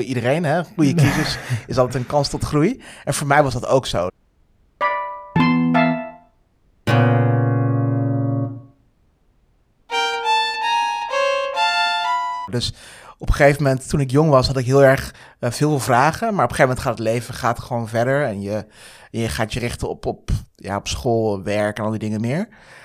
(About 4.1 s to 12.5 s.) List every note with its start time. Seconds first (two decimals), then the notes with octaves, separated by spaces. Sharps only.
4.81 D5 B5
5.36 E3 B3 A5 C6
5.74 E5 F5 A5
6.87 A#2 C#3 B3
9.90 A#4 G5
10.25 A5
10.62 G#5 A#5
11.10 C5 C#5
11.55 F5 A5
12.06 B5